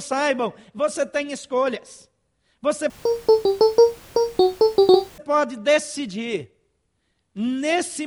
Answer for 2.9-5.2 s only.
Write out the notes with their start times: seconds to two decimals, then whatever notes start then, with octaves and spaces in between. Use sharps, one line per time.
3.05 A#4
3.29 A4
3.45 G4
3.61 A4
3.78 A#4
4.16 A#4
4.39 F#4
4.61 A4
4.78 G4
4.89 F#4
4.94 G4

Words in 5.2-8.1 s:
pode decidir nesse